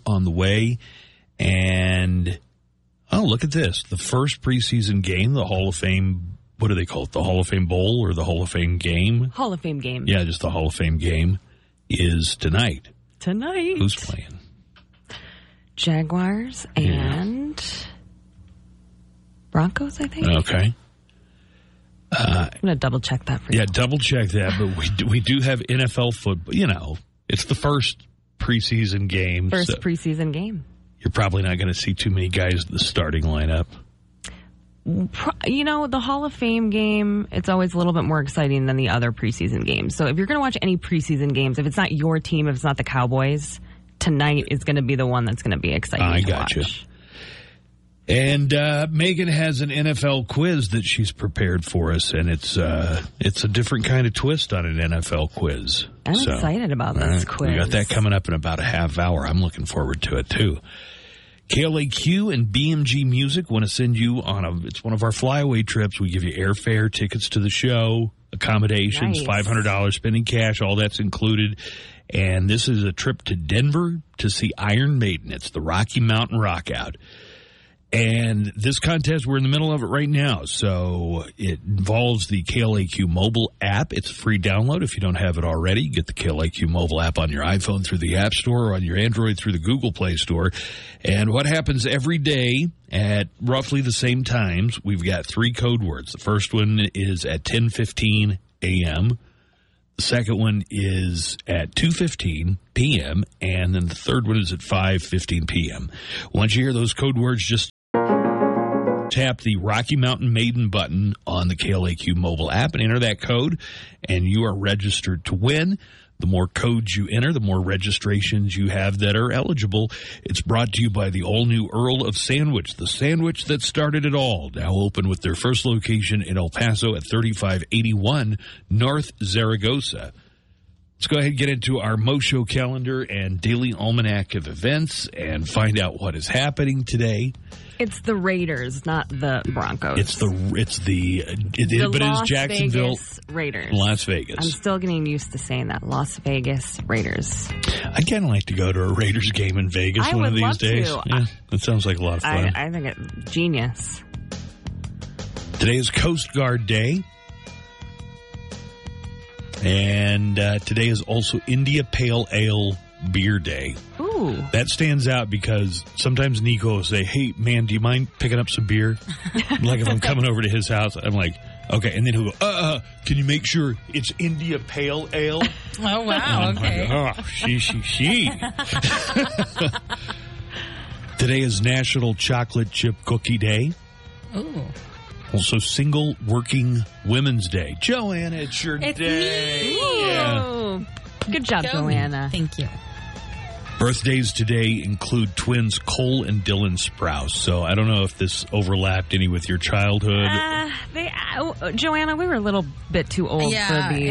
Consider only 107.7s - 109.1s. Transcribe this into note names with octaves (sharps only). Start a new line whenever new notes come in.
A#2 A#4
G#3 C#4
A#2
G#3 C#4
A#2
G#3 C#4
A#2 B4